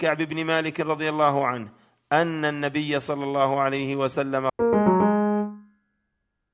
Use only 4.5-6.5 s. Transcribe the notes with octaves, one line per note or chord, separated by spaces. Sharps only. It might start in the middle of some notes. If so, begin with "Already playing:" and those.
A#3
G#3
F#3
G#3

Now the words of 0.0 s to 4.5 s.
كعب بن مالك رضي الله عنه أن النبي صلى الله عليه وسلم